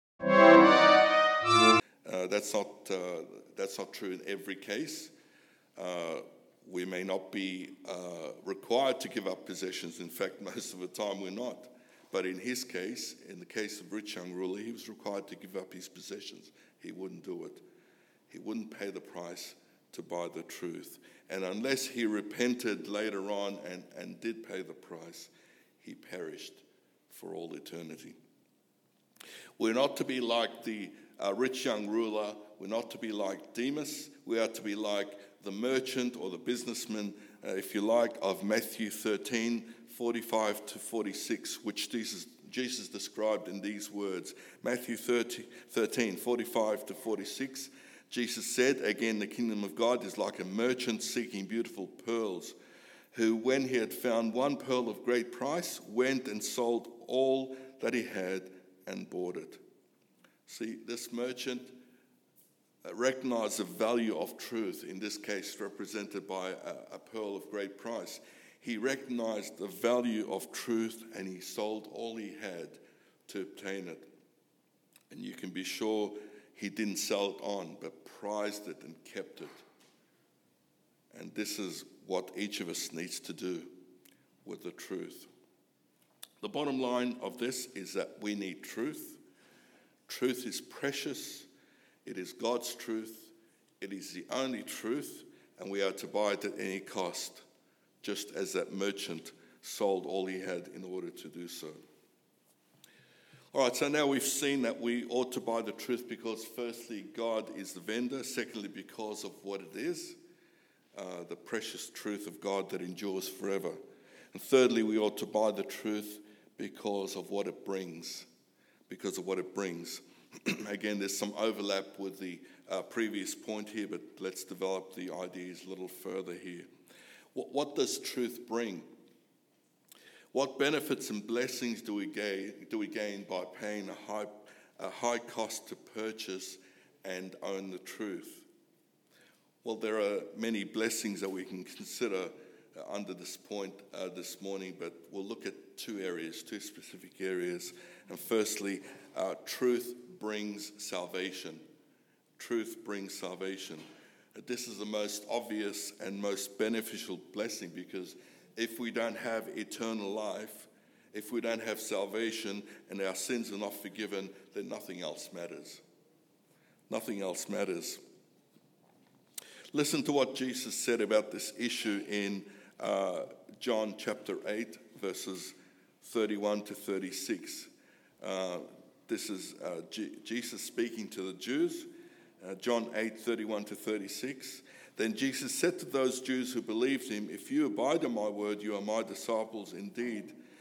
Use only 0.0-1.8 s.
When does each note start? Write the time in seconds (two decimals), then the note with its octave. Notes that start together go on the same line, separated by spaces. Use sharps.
0.22 E3 G3 C4 E4 C5 C#5
0.57 D#4 D5 F#5
0.97 D#5
1.43 A2 F4 D6 E6